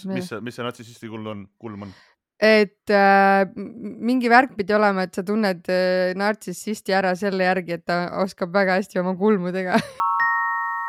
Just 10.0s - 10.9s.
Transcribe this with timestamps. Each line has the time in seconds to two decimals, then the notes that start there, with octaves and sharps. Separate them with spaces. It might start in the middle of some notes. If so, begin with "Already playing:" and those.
Already playing: A#5 C#6 E6
10.20 A#6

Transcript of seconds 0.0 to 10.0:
mis see, mis see nartsissisti kulm on, kulm on? et äh, mingi värk pidi olema, et sa tunned äh, nartsissisti ära selle järgi, et ta oskab väga hästi oma kulmudega